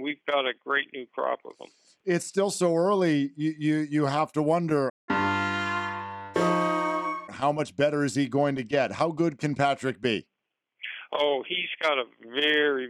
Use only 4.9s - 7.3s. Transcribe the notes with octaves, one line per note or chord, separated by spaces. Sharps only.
G2 F4
F3 D#4 C#6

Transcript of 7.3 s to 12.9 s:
how much better is he going to get? How good can Patrick be? Oh, he's got a very,